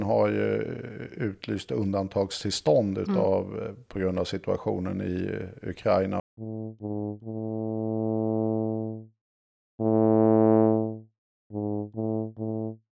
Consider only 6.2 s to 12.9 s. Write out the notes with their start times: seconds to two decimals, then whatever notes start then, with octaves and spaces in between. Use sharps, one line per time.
6.38 A2
6.81 G#2
7.24 A2
9.81 A2
11.52 G#2
11.95 A2
12.38 A2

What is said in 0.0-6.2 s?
har ju utlyst undantagstillstånd mm. utav, mm. på grund av situationen i eh, Ukraina.